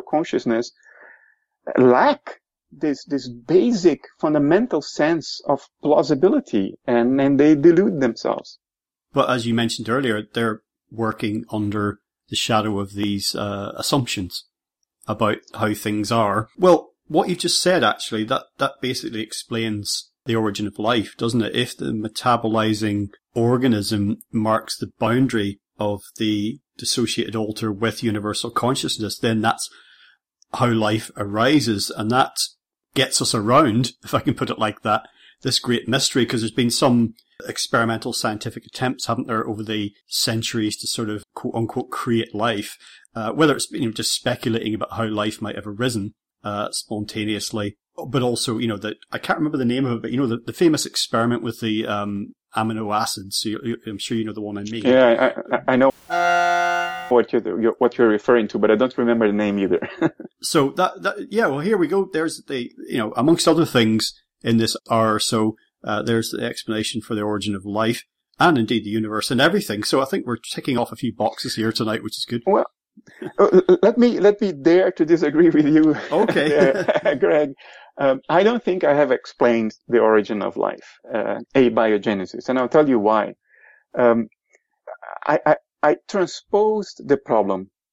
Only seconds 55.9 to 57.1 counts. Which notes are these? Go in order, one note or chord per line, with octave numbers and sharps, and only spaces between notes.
F3 F5 F#5